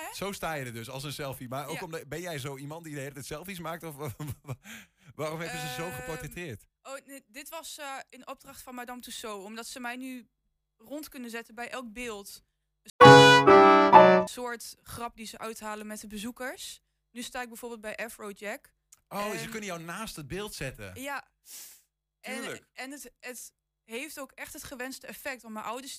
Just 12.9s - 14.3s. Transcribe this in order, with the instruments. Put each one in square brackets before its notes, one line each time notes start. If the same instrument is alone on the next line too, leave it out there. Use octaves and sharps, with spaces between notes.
[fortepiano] C#3 G#5 C#6 [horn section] B4
[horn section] G3 D4 E4 [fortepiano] G4
[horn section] F#3 D5 [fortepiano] D#5 A5 B5